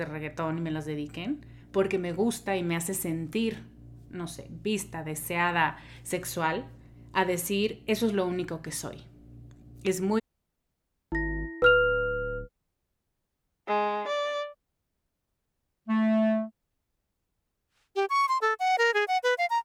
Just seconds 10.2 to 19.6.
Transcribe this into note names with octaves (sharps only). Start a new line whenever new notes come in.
G#1 E4 A#6
D1 B4 F6 F7
G#3
D5
A3
G4
C#6
C6
A4
F#5
A#4
G#4
F#5
B4
F5
A#5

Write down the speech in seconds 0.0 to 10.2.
reggaetón y me las dediquen, porque me gusta y me hace sentir, no sé, vista, deseada, sexual, a decir, eso es lo único que soy. Es muy